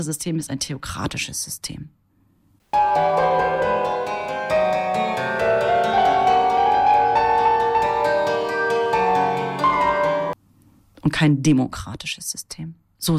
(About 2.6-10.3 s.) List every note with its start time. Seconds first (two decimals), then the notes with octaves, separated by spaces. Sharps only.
2.73 G3 G#5
2.95 E3 F#5
3.17 B3 C5
3.39 G3 C5
3.62 G#3 B4
3.85 F4
4.06 G#3
4.28 C4
4.50 F#3 D#5
4.73 F#3
4.94 A3
5.17 C3
5.39 A#2 E5
5.61 A3
5.68 F5
5.84 A3
5.93 G5
5.98 F#5
6.05 C#4
6.27 A#3 F#5
6.50 A#3
6.57 G5
6.66 G#5
6.72 A#2 G5
6.87 G#5
6.93 A#2
7.15 F#4 A5
7.38 A#3
7.45 A5
7.60 A#3
7.75 A5
7.82 G3
8.04 D#4
8.27 A#3
8.49 G4
8.70 A#3
8.93 F#3 A5
9.15 C#3
9.37 A3
9.59 D4
9.64 C6
9.73 B5
9.81 G3 A#5
10.03 E3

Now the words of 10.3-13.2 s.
und kein demokratisches System. So